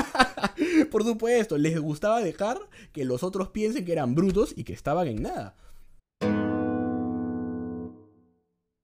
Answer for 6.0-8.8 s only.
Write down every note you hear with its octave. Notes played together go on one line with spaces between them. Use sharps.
F2 G#2 B3